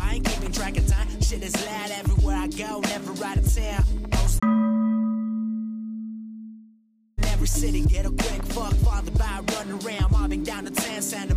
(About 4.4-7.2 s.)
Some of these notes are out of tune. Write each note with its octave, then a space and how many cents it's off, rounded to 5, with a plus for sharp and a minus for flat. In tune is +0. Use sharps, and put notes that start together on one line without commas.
A3 +0 D#6 +0